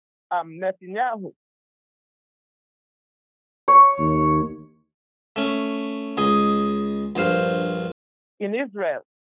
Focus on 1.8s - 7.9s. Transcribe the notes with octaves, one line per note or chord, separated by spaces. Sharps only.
C#5
D#2
A3 C#4
C#2 G#4 D#5
A#1 G2 C5 F5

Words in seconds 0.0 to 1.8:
um, Netanyahu